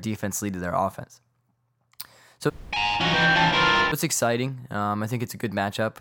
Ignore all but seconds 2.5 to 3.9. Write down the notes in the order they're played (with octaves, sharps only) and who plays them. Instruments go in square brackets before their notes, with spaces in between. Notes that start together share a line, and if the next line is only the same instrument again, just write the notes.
[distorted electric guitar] G#5 A#5
[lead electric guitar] E3 F4 [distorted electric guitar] C#4 D#4 [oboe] F#4
[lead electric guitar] E3 B4 [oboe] G5
[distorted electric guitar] F3 C#4 [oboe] A5
[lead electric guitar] D4 B4 [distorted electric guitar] E4 A#4 [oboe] F4